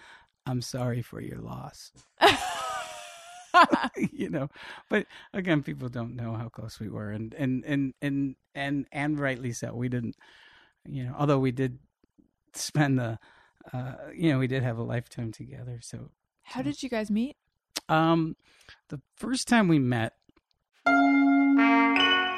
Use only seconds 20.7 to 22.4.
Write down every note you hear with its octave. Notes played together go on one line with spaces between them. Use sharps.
C#4 F5
A#3
F#4 D#7 F#7